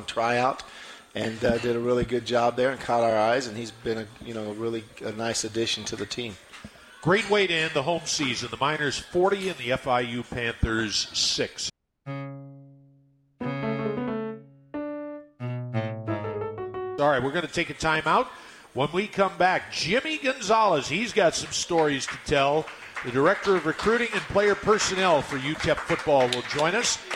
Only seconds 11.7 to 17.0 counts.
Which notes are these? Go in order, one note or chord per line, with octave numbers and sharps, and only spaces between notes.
C#3
C#3 B3
A3
A3
G#3
B3
A3
D4
B2
A2
G#2 E4
A4
G#4
A4
F#4
F#4